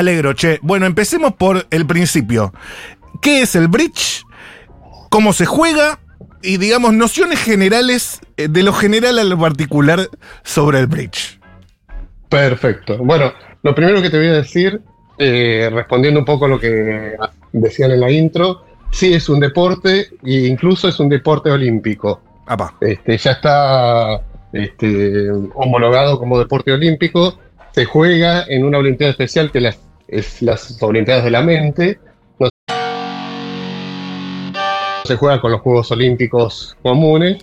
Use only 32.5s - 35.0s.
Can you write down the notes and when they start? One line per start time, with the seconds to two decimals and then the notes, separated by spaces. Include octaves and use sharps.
32.69 F#2 C#3 A#3 F#5 G5
34.55 G4 D5 G5 A5